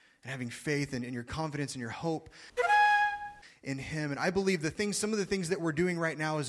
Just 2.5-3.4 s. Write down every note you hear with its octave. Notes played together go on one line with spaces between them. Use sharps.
B4
F5
G#5